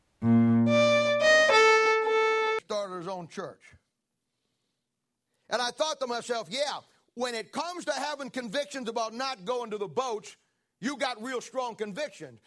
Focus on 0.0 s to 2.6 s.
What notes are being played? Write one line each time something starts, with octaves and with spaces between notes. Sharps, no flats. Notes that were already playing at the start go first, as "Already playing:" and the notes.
A#2
D5
D#5
A4
A4